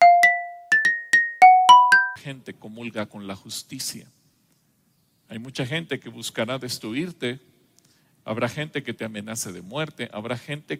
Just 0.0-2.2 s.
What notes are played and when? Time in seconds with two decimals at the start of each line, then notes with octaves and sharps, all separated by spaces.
0.02 F5
0.23 B6
0.72 A6
0.85 A#6
1.13 A#6
1.42 F#5
1.69 B5
1.92 G6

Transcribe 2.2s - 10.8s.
gente comulga con la justicia. Hay mucha gente que buscará destruirte, habrá gente que te amenace de muerte, habrá gente